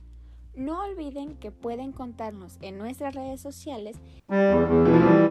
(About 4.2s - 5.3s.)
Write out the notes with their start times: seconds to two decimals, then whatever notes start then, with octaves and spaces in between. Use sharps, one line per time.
4.30 G3
4.49 E2
4.67 E2
4.86 B2 E3
4.93 F3
5.00 E3 G3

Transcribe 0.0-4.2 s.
No olviden que pueden contarnos en nuestras redes sociales